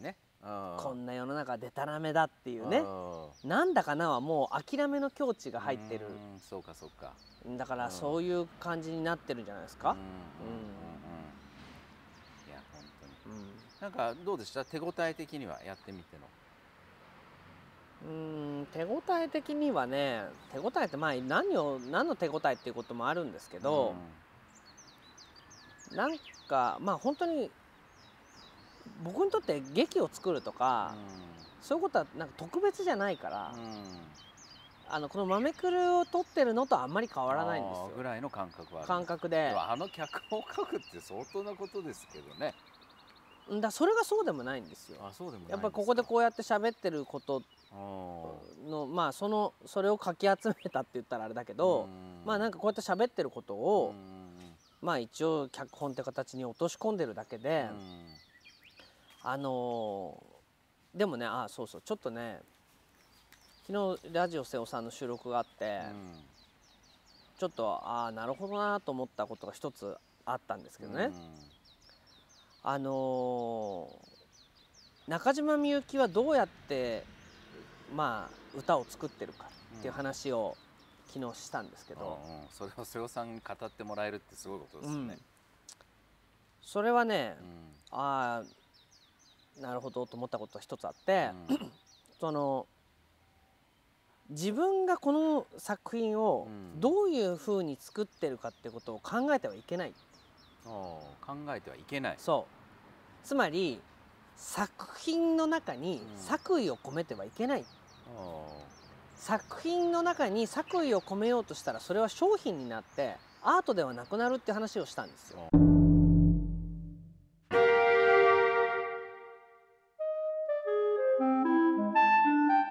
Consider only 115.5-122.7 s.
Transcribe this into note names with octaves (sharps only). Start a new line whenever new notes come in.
F#1 E3 D4
G4 A#4 F5
D#5
D5
G#4
C5
C4
E4
G#3
A5
D4
G5